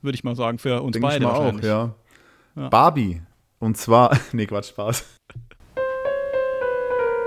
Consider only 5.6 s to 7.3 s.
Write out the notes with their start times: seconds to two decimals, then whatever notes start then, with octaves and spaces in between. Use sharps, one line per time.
5.77 C5
6.05 C#5
6.33 C5
6.61 B4
6.90 B4
6.99 A#4
7.07 B4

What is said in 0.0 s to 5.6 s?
Würde ich mal sagen, für uns Denk ich beide mal auch, ja. Ja. Barbie. Und zwar, nee, Quatsch, Spaß.